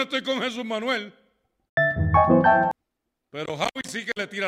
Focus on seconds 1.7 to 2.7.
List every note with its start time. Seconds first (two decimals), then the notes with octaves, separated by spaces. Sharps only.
1.77 D3 E5 A6
1.96 E2 G2 D#3
2.14 D#5 G5 G#5 C#6
2.28 E3 F#3 B3 E4 C5
2.44 E5 G5 A5 G6